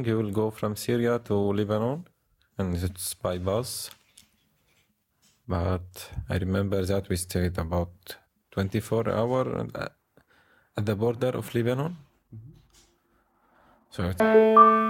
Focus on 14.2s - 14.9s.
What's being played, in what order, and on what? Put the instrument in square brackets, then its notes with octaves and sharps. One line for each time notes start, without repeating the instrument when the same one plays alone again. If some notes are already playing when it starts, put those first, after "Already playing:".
Already playing: [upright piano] A3 [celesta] E5
[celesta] A4
D6